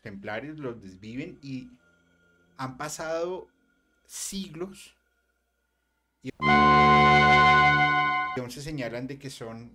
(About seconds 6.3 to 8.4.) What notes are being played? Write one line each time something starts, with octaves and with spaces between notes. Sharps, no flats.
D2 F#5 C6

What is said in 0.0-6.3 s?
templarios, los desviven y han pasado siglos y